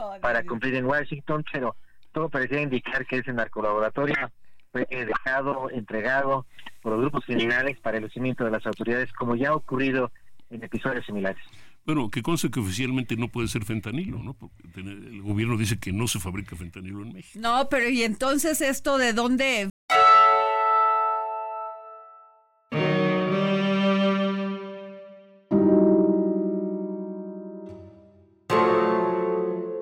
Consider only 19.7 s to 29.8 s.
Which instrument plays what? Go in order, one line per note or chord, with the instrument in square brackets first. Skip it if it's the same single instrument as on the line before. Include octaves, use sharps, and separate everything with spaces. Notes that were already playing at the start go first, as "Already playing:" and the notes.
[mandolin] A4 C#5 E5 F#5
[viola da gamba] D#3 F#3
G3
[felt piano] F#3 G3 D#4 E4
[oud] F3 F#3 A3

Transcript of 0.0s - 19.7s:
para cumplir en Washington, pero todo parecía indicar que ese narcolaboratorio fue dejado, entregado por los grupos criminales para el lucimiento de las autoridades, como ya ha ocurrido en episodios similares. Bueno, que conste que oficialmente no puede ser fentanilo, ¿no? Porque el gobierno dice que no se fabrica fentanilo en México. No, pero ¿y entonces esto de dónde?